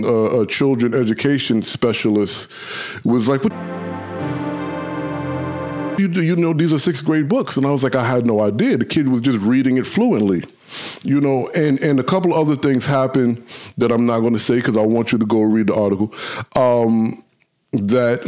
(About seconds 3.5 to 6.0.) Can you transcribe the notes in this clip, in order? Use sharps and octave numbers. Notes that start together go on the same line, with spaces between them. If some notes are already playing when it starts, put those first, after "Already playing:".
Already playing: G2 F3 A3 C4
F2 C3 D#3 D4
C5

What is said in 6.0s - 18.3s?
do you do? You know, these are sixth grade books," and I was like, "I had no idea." The kid was just reading it fluently you know, and and a couple other things happened that I'm not going to say because I want you to go read the article. Um, that